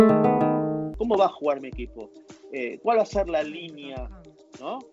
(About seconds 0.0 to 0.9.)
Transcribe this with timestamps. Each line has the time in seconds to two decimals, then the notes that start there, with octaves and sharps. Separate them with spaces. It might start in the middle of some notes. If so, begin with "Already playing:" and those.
Already playing: G#3 A3 A4
0.09 D#3
0.24 B3
0.41 D#3